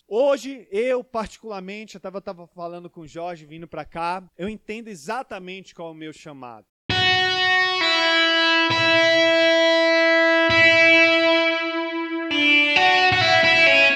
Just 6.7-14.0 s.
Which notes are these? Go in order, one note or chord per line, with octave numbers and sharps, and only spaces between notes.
F#4
E4
E4
E4
D4
F#4
F#4
E4
E4
C#4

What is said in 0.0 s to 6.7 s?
Hoje, eu particularmente, eu estava falando com o Jorge vindo para cá, eu entendo exatamente qual é o meu chamado.